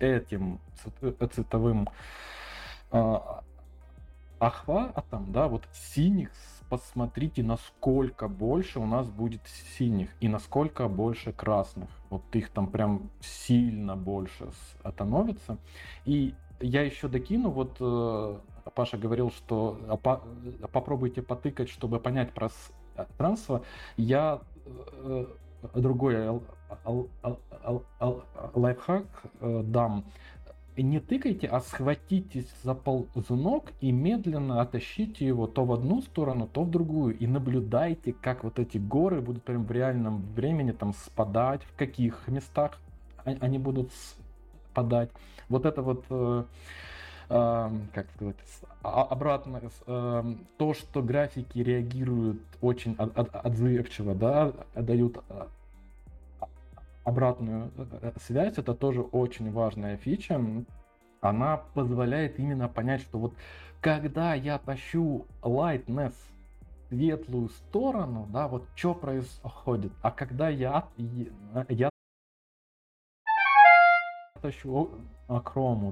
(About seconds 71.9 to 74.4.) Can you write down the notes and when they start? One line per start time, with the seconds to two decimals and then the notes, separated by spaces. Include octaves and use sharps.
73.28 A5
73.37 G5
73.46 C#6
73.55 G#5
73.64 F5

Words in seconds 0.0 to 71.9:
этим цветовым э, охватом, да, вот синих посмотрите, насколько больше у нас будет синих и насколько больше красных. Вот их там прям сильно больше становится. И я еще докину, вот э, Паша говорил, что а, по, попробуйте потыкать, чтобы понять пространство. Я э, другой лайфхак э, дам не тыкайте, а схватитесь за ползунок и медленно оттащите его то в одну сторону, то в другую. И наблюдайте, как вот эти горы будут прям в реальном времени там спадать, в каких местах они будут спадать. Вот это вот... Э, э, как сказать, а, обратно, э, то, что графики реагируют очень отзывчиво, да, дают обратную э, связь, это тоже очень важная фича. Она позволяет именно понять, что вот когда я тащу lightness светлую сторону, да, вот что происходит. А когда я, я